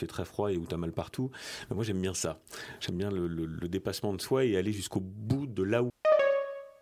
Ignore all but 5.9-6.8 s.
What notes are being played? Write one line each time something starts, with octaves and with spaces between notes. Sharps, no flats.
D#5
D5
C#5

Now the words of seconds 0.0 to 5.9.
fait très froid et où t'as mal partout? Mais Moi, j'aime bien ça. J'aime bien le, le- le dépassement de soi et aller jusqu'au bout de là où